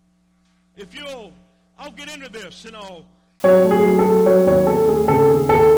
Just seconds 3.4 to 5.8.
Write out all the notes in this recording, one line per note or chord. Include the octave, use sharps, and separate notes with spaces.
F#3 C#5
A3
G#4
F#3
A4
F#3
F#3 C#5
D#2 C#5
D#2 A4
A3 G#4
C#3 A4
D#2 G#4
D#2 A4